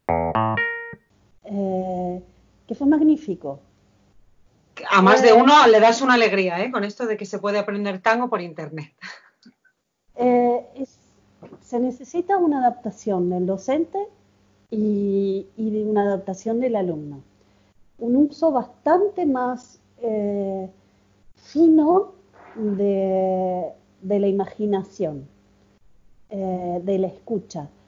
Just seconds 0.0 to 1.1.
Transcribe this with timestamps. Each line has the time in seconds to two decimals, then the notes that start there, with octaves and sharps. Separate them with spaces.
0.09 E2
0.35 A2
0.57 A#4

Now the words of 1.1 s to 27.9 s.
eh, que fue magnífico. A más de uno le das una alegría con esto de que se puede aprender tango por internet. se necesita una adaptación del docente y, de una adaptación del alumno. Un uso bastante más eh, fino de, la imaginación, eh, de la escucha,